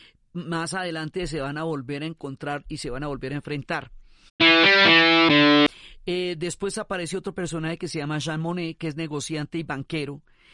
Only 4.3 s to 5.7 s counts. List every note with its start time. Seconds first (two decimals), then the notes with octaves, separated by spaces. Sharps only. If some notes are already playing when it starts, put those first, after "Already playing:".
4.41 E3
4.63 G3
4.85 E3
5.30 D3